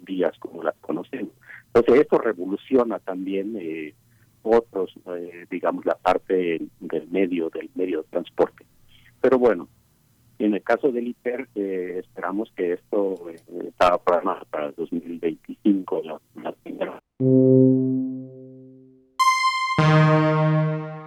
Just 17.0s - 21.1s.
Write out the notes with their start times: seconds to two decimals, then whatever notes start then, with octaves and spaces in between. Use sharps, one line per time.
17.20 C3
19.19 C6
19.78 D#3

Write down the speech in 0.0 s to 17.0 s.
vías como las conocemos. Entonces esto revoluciona también eh, otros, eh, digamos, la parte del medio, del medio de transporte. Pero bueno, en el caso del ITER, eh, esperamos que esto eh, estaba programado para el 2025, la, la primera